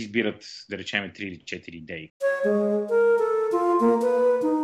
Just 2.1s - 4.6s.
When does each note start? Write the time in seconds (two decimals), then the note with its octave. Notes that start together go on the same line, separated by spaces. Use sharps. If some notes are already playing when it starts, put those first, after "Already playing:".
2.22 C#5
2.44 G#3
2.89 A#4
3.19 A4
3.52 F4
3.80 A#3
4.02 B4
4.42 D#4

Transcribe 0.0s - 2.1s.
избират, да речем, 3 или 4 идеи,